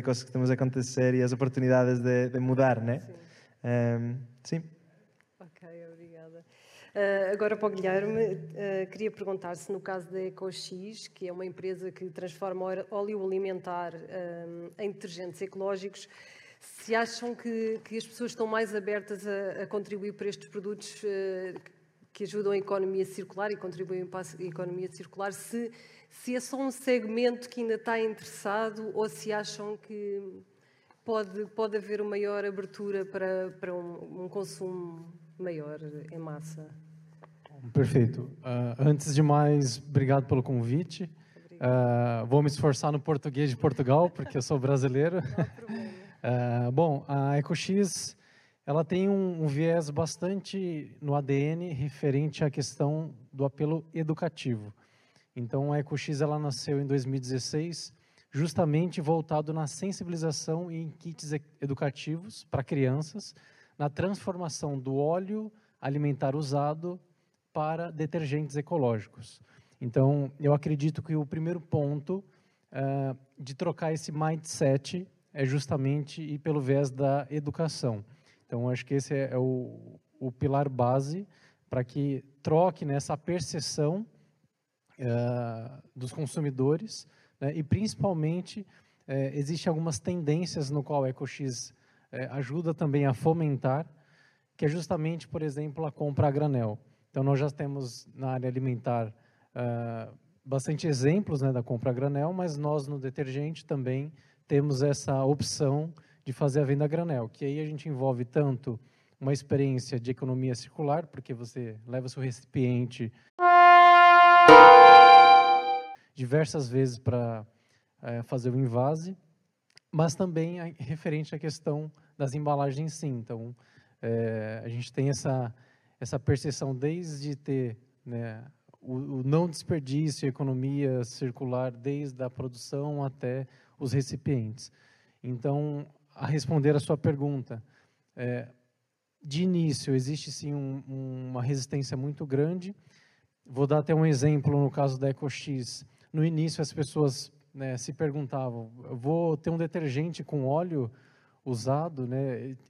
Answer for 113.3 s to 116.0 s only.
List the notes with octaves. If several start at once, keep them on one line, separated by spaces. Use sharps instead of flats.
F4
D#4 A#4 B4 G5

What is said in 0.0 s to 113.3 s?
de coisas que temos a acontecer e as oportunidades de, de mudar, né? Sim. Um, sim. Ok, obrigada. Uh, agora para o Guilherme, uh, queria perguntar se no caso da EcoX, que é uma empresa que transforma óleo alimentar uh, em detergentes ecológicos, se acham que, que as pessoas estão mais abertas a, a contribuir para estes produtos uh, que ajudam a economia circular e contribuem para a economia circular, se, se é só um segmento que ainda está interessado ou se acham que pode, pode haver uma maior abertura para, para um, um consumo maior em massa. Perfeito. Uh, antes de mais, obrigado pelo convite. Uh, vou me esforçar no português de Portugal, porque eu sou brasileiro. Não Uh, bom, a EcoX ela tem um, um, viés bastante no ADN referente à questão do apelo educativo. Então, a EcoX ela nasceu em 2016, justamente voltado na sensibilização em kits educativos para crianças, na transformação do óleo alimentar usado para detergentes ecológicos. Então, eu acredito que o primeiro ponto uh, de trocar esse mindset é justamente ir pelo viés da educação. Então, acho que esse é, é o, o pilar base para que troque nessa percepção uh, dos consumidores né, e, principalmente, uh, existem algumas tendências no qual a EcoX uh, ajuda também a fomentar, que é justamente, por exemplo, a compra a granel. Então, nós já temos na área alimentar bastante exemplos né, da compra a granel, mas nós no detergente também temos essa opção de fazer a venda a granel, que aí a gente envolve tanto uma experiência de economia circular, porque você leva seu recipiente